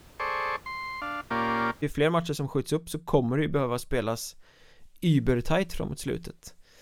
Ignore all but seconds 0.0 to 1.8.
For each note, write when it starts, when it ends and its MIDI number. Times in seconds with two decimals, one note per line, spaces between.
0.20 0.56 68
0.20 0.56 69
0.20 0.56 72
0.20 0.56 74
0.20 0.56 85
0.66 1.01 84
1.02 1.21 62
1.02 1.21 77
1.31 1.71 46
1.31 1.71 58
1.31 1.71 61
1.31 1.71 65
1.31 1.71 67
1.31 1.71 74